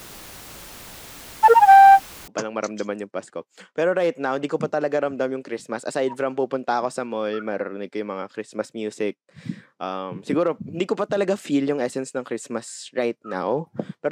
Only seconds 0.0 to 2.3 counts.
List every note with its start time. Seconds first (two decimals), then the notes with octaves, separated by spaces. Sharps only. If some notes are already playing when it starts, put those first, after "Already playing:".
1.43 A5
1.49 A#4
1.55 A#5
1.61 G#5
1.67 G5